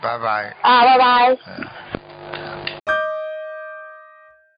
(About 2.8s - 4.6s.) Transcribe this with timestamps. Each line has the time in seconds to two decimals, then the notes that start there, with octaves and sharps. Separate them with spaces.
2.87 D#5 D6 G6